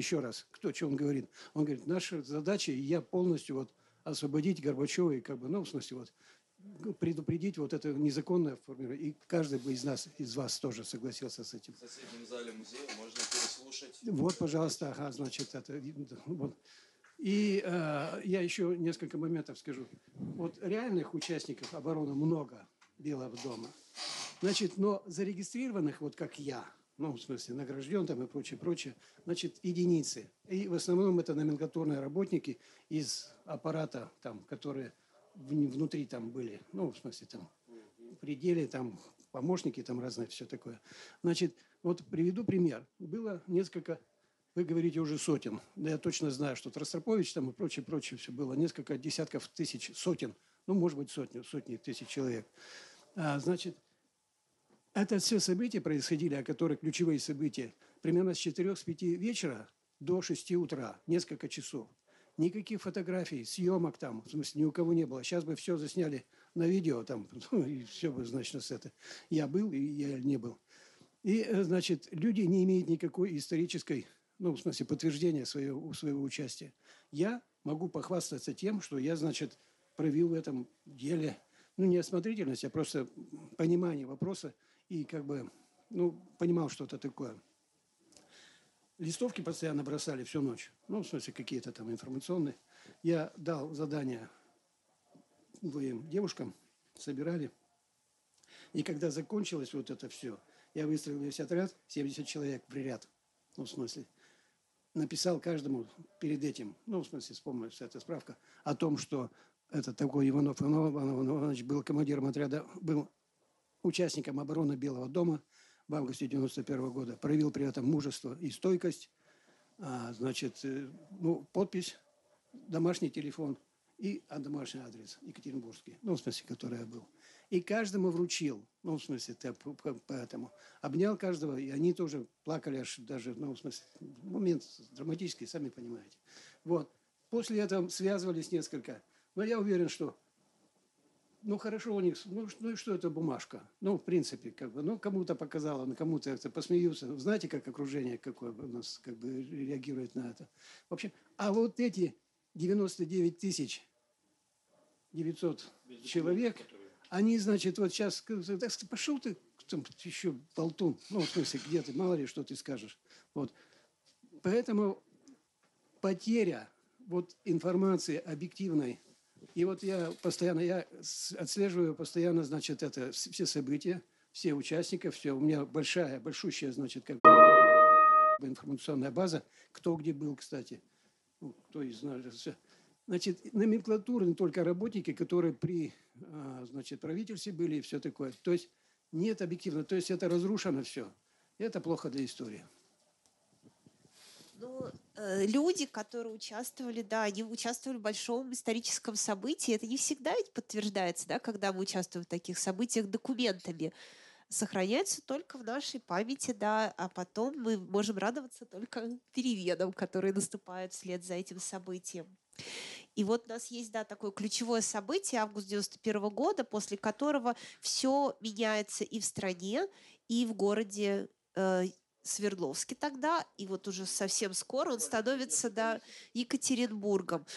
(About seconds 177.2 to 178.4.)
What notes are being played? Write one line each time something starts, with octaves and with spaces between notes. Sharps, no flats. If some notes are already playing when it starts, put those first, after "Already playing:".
D#5